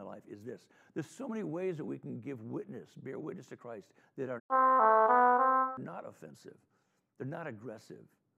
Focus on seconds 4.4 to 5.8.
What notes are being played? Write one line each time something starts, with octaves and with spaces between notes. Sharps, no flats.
C4
A3
B3
C4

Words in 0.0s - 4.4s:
life is this. There's so many ways that we can give witness, bear witness to Christ that are